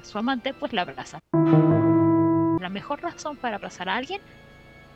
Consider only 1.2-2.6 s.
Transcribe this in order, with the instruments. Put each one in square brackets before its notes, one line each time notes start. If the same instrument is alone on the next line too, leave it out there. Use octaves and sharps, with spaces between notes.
[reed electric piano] D#3 [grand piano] E4
[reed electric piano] D#3
[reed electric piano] A2 [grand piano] E4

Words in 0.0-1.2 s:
su amante, pues la abraza.